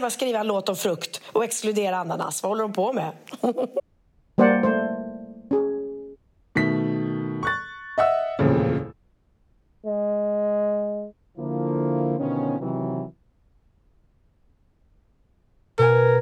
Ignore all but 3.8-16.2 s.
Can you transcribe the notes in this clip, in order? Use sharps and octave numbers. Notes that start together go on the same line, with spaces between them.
G3 A#3 C5 D5 F#5
A3 C5
C#4 G#4
B2 D#3 A3 B6
C#6 F#6 A6
D#5 E5 F#5 E6
D#1 A1 F2 A#2 C#3
G#3
D3 F3 A#3 E4
B2 D3 D#3 F3 B3 C#4
C3 D#3 E3 F#3
B2 A#4 G#5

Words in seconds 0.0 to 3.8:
man skriva en låt om frukt och exkludera ananas? Vad håller de på med?